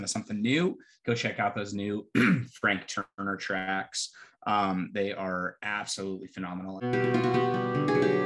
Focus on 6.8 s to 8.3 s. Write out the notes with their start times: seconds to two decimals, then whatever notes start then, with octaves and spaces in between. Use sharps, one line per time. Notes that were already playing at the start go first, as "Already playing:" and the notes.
Already playing: B2 B3
6.93 G3 G4
7.04 F#4
7.14 B3 F4
7.23 F#4
7.34 B3 G4
7.54 G3
7.75 D3
7.88 G#4
7.95 F#3
8.02 G4